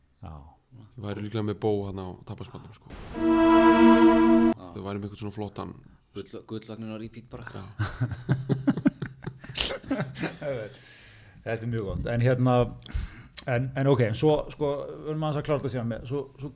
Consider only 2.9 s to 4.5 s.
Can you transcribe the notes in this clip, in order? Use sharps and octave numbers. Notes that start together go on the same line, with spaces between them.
A#3 E4